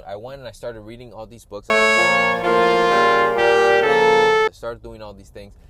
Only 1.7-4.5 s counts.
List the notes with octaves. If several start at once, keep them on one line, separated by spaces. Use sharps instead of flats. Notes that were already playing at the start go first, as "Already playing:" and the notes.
Already playing: A3 C#5
A#2 F3 A#3
A2 F3 A#3 F4
C#3 G3 A#3
A#2 G3 A#3 G4
C#3 F3 A#3 A4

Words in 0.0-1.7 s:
I went and I started reading all these books.